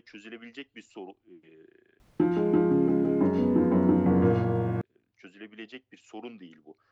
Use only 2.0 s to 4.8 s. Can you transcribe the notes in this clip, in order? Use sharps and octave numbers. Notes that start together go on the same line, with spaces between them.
F3
G#3
F3
C#3
G#3
G#3
F#2
B3
F3
F#2
F3
F#1
A#2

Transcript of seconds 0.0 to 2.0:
çözülebilecek bir soru eee,